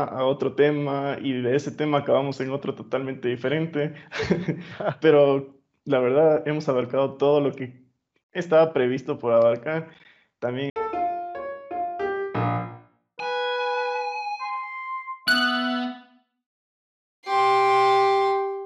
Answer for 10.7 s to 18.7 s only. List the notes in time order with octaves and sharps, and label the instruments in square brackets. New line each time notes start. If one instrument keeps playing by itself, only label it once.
[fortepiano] A4
F4
C#5
F4
G4
A#1
[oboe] B4 [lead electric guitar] G#5
[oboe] C6
[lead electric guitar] B3 [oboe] E5 [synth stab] F#6
[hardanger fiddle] G4 C6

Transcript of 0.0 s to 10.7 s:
a otro tema y de ese tema acabamos en otro totalmente diferente, pero la verdad hemos abarcado todo lo que estaba previsto por abarcar, también